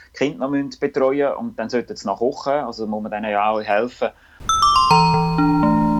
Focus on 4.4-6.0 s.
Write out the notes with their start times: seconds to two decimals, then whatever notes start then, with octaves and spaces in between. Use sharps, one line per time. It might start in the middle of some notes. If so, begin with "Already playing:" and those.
4.49 E6
4.62 D6
4.76 C6
4.91 E3 A#5
5.14 E3
5.38 D4
5.63 A3